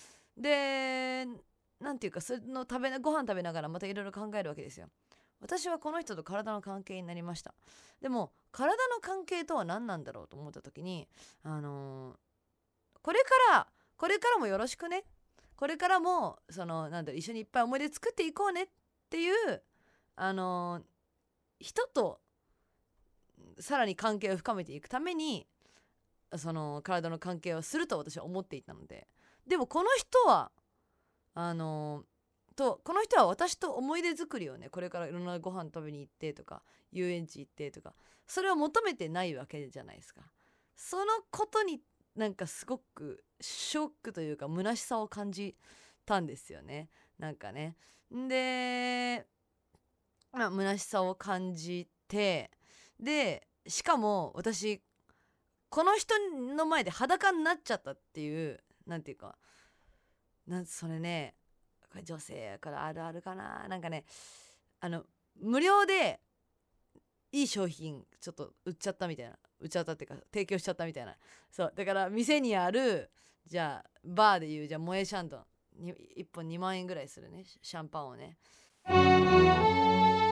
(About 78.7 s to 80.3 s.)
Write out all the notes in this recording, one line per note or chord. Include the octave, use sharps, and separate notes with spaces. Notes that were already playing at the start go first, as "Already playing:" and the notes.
F#2 D3 F#3 F#4
E2 E3 F#4
F#2 F#3 A4